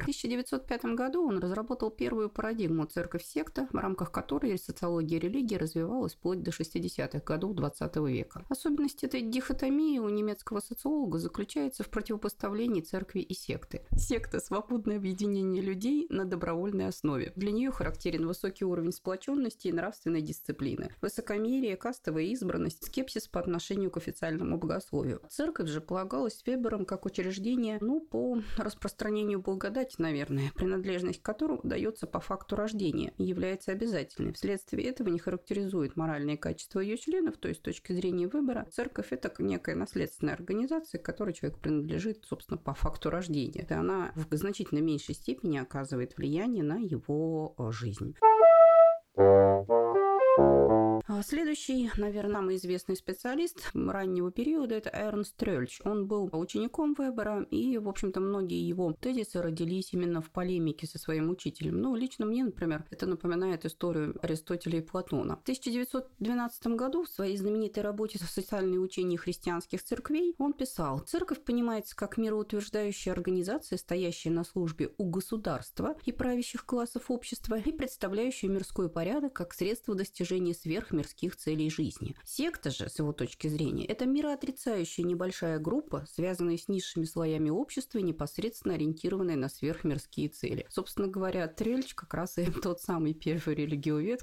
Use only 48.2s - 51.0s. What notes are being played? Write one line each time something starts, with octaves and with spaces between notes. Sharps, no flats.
A4
E5
G2
A#2
G4
C5
C#2
A2